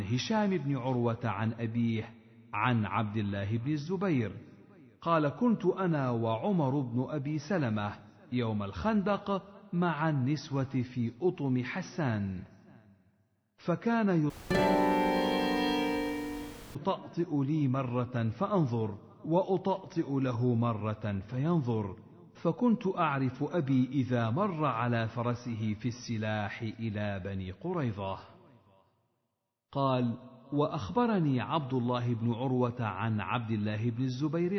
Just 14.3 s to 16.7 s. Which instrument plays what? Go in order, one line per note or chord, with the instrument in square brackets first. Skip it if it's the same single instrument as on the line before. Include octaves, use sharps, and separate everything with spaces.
[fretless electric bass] F#3 G3 [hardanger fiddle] B3 A#4 [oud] D4 E5 [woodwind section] A4 C5